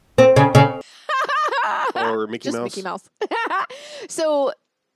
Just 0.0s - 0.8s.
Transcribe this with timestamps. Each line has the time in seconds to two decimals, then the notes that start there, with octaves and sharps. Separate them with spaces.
0.18 C4
0.36 C#3
0.55 C#3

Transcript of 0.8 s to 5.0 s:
or Mickey just Mouse. Mickey Mouse. so